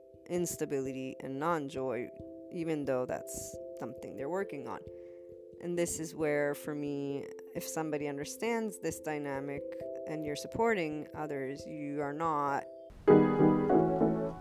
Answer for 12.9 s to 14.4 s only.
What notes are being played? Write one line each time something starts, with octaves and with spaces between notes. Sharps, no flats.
D#3 G3 B3 D#4 G#4
D#3 G3 B3 D#4
E3 A3 C#4 F#4
E3 A3 C#4